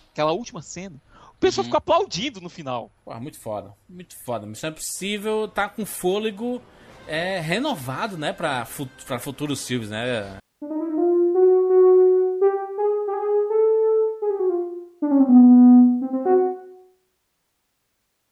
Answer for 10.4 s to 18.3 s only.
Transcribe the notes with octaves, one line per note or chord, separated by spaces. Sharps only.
D4
D#4
E4
D#4
F4
F#4
F#4
G4
G#4
G4
G#4
A4
G#4
G4
F#4
F4
D4
C#4
C4
B3
C4
C4
F#4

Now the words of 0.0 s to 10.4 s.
Aquela última cena, pessoa ficou aplaudindo no final. Pô, muito foda. Muito foda. Missão Impossível tá com fôlego é, renovado, né? Pra, fu pra futuros filmes, né?